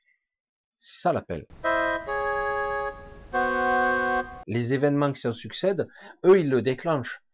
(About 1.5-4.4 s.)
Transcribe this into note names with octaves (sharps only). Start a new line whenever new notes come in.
E4 C5 D#5 E5
G#4 C#5
B3 F#4 C5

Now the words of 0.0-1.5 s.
C'est ça l'appel.